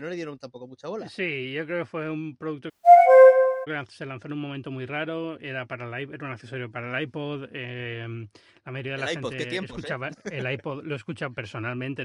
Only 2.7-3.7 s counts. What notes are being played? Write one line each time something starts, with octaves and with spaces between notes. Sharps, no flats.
F5
F#5
C5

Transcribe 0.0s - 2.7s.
no le dieron tampoco mucha bola. Sí, yo creo que fue un producto